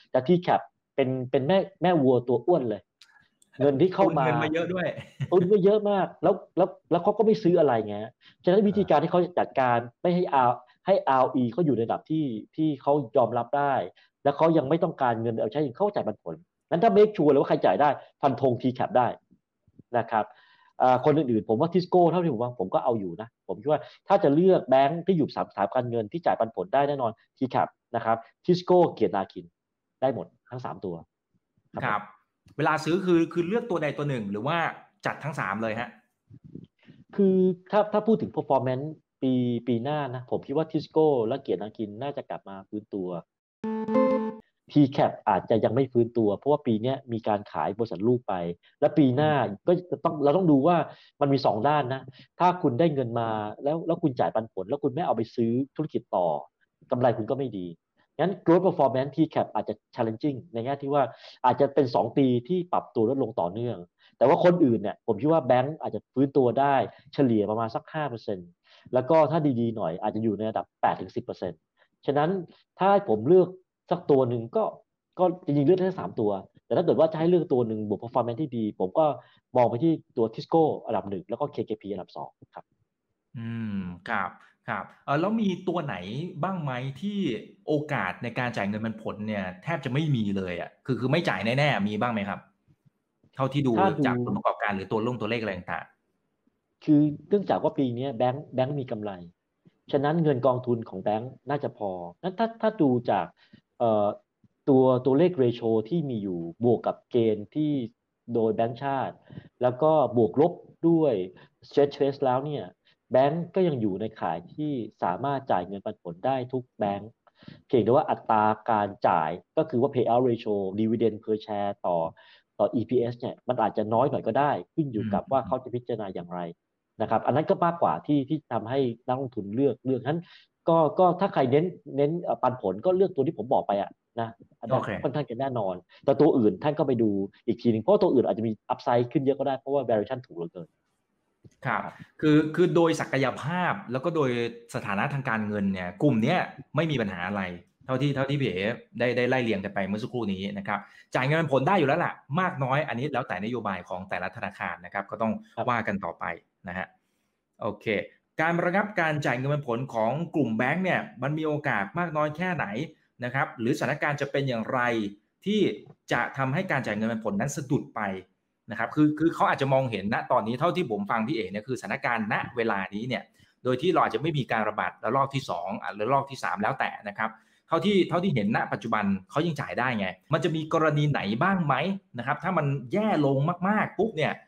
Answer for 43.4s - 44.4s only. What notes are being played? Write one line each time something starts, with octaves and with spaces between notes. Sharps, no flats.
A3
A3
C4 C5
A3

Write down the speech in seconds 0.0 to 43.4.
แต่ TCAP เป็นเป็นแม่แม่วัวตัวอ้วนเลยเงินที่เข้ามาเงินมาเยอะด้วยตุนไว้เยอะมาก แล้วแล้วแล้วเขาก็ไม่ซื้ออะไรไงฉะนั้นวิธีการที่เขาจะจัดการไม่ให้อา ให้ RE เขาอยู่ในระดับที่ ที่เขายอมรับได้แล้วเขายังไม่ต้องการเงินเอาใช้เขาจ่ายปันผลนั้นถ้าเมคชัวร์เลยว่าใครจ่ายได้ ฟันธง TCAP ได้ นะครับ อ่าคนอื่นๆผมว่าทิสโก้เท่าที่ผมว่าผมก็เอาอยู่นะ ผมคิดว่าถ้าจะเลือกแบงค์ที่อยู่สามสถาบันเงินที่จ่ายปันผลได้แน่นอน TCAP นะครับทิสโก้เกียรตินาคิน ได้หมดทั้งสามตัวครับเวลาซื้อคือคือเลือกตัวใดตัวหนึ่ง หรือว่าจัดทั้งสามเลยฮะคือ ถ้าถ้าพูดถึง performance ปีปีหน้านะ ผมคิดว่าทิสโก้และเกียรตินากินน่าจะกลับมาฟื้นตัว